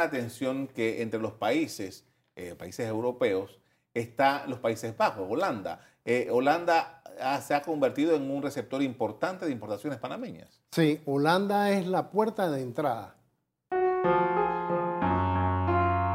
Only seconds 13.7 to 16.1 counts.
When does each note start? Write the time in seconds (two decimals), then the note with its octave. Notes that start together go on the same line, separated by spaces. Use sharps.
13.72 F#4
14.04 F3
14.36 G#4
14.70 F3
15.02 F#2
15.35 F#2
15.67 F4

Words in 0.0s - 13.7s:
la atención que entre los países, eh, países europeos, está los Países Bajos, Holanda. Eh, Holanda se ha convertido en un receptor importante de importaciones panameñas. Sí, Holanda es la puerta de entrada